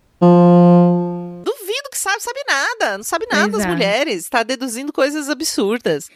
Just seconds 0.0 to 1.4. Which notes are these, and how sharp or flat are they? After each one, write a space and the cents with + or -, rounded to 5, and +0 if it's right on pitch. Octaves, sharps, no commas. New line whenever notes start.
F3 +5